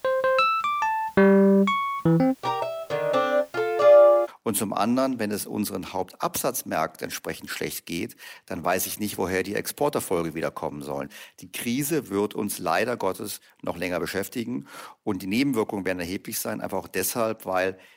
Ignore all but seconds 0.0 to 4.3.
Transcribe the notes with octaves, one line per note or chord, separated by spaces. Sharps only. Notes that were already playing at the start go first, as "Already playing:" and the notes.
C5
C5
E6
D6
A5
G3
C#6
E3
C4
G4 A#4 A#5
E5
D3 D#3
C4 D4
F4 A4
F4 G#4 D5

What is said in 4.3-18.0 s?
Und zum anderen, wenn es unseren Hauptabsatzmärkten entsprechend schlecht geht, dann weiß ich nicht, woher die Exporterfolge wieder kommen sollen. Die Krise wird uns leider Gottes noch länger beschäftigen und die Nebenwirkungen werden erheblich sein, einfach auch deshalb, weil